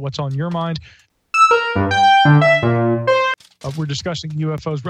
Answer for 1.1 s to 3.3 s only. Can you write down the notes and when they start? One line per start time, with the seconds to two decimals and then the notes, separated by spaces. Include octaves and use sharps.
1.34 E6
1.51 A#4
1.76 G2
1.91 G5
2.25 D3
2.41 E5
2.63 A#2
3.07 C5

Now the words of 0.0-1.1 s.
What's on your mind?